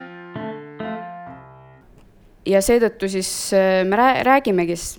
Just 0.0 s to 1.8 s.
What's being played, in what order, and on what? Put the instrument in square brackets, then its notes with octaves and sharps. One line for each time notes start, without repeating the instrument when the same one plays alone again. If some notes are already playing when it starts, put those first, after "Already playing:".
Already playing: [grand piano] F3 C4 F4
[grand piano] D3 [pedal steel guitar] A3
[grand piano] F3 C4 F4 [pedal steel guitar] A3
[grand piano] C2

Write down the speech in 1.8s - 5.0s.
ja seetõttu siis äh, me räägimegi